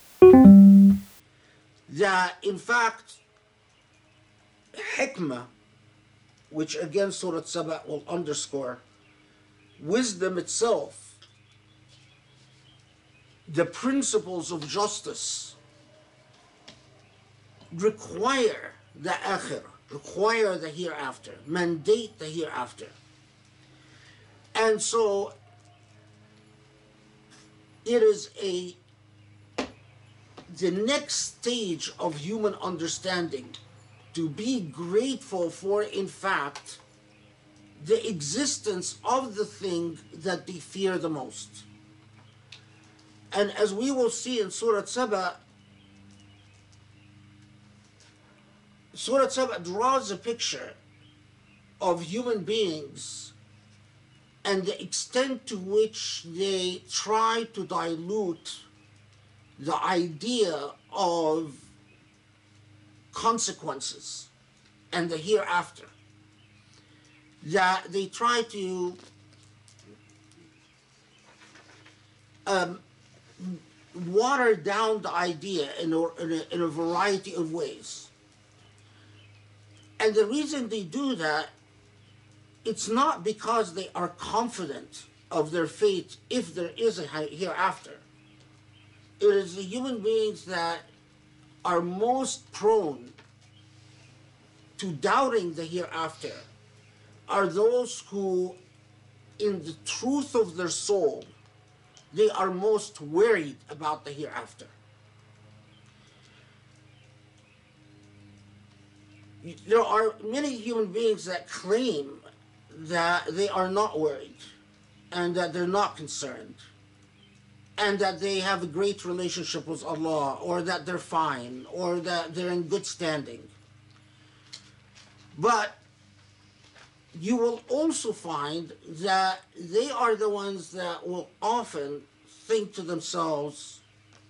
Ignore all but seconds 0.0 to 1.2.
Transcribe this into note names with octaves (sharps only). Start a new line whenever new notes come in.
F#4
C4
G3